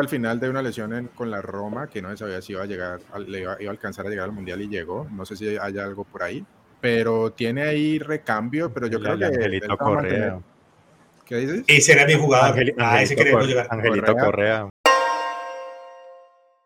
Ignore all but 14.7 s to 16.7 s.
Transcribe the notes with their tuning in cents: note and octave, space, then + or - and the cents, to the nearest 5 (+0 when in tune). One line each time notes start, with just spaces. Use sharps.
C5 +20 F5 +0 A#5 +0